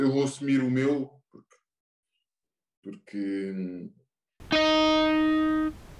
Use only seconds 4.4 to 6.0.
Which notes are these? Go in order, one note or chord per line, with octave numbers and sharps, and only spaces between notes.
D#4 D#5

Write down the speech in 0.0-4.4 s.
eu vou assumir o meu porque, porque